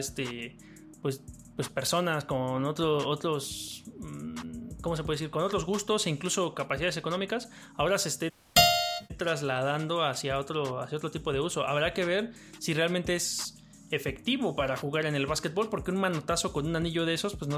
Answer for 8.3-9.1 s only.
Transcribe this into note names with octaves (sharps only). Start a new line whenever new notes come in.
D#5 F5